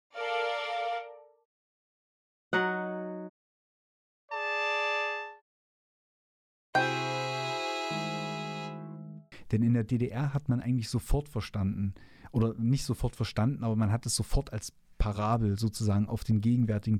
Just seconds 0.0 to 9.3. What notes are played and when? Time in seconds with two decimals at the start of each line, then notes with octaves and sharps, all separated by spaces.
0.14 A4 A#4 D5 F5
2.53 F#3 D#4 F#5
4.31 G#4 D5 A5
6.75 C3 E4 F#4 G#4 C5 E5 G5
7.91 D#3 G3 G#3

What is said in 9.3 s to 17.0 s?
Denn in der DDR hat man eigentlich sofort verstanden, oder nicht sofort verstanden, aber man hat es sofort als Parabel sozusagen auf den gegenwärtigen